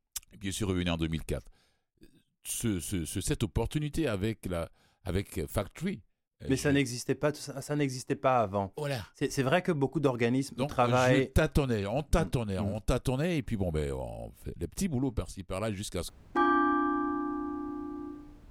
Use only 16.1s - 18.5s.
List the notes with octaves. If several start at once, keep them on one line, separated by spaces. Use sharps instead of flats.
C4 D4 F4 G#5 D6 G6